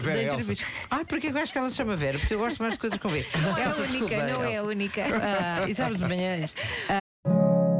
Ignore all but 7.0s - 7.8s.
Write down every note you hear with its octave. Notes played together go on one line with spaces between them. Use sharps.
C#3 F3 G#3